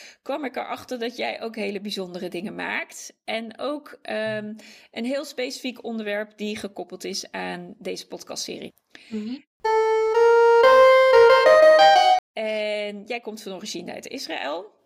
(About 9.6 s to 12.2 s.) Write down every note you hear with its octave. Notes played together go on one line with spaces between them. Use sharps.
A4
A#4
C5
A#4
C5
D#5
D#5
G5
F#5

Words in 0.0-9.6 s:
kwam ik erachter dat jij ook hele bijzondere dingen maakt. En ook um, een heel specifiek onderwerp die gekoppeld is aan deze podcastserie. Mm -hmm.